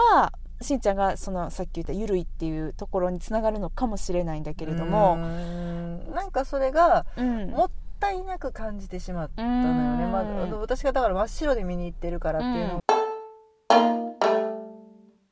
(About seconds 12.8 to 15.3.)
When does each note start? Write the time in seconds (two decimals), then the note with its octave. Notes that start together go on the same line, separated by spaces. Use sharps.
12.89 A4
13.70 A#3 D#4 F4
14.21 G3 A3